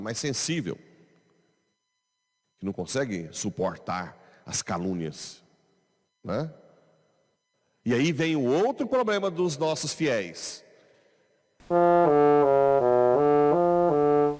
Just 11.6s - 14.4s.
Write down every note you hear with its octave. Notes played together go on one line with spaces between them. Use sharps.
F3
D3
C#3
B2
D3
F3
D3